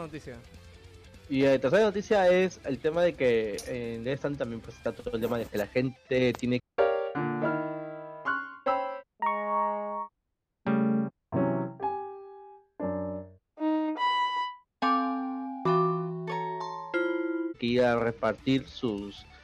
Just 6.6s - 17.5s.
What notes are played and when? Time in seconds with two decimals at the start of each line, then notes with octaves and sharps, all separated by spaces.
6.78 G4 A#4 C#5 D5 F5
7.15 A#2 D3
7.42 D#3 E4 F6
8.25 C6 C#6 F6 F#6
8.66 C5 C#5 G5 B5 E6
9.22 G#3 A#5 C#6
10.67 C#3 G3 A3
11.32 C3 E3 F#3 C#4
11.80 G4 G#5
12.80 F#2 D4
13.59 D#4
13.98 B5
14.82 C4 A4 F5 G5 G#5 D6
15.65 E3 F4 F#4 E5 G5 D6
16.27 A4 C#5 A#5
16.60 A5 C6
16.94 E4 F4 C5 F6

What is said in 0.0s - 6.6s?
noticia. Y la tercera noticia es el tema de que en Death también pues está todo el tema de que la gente tiene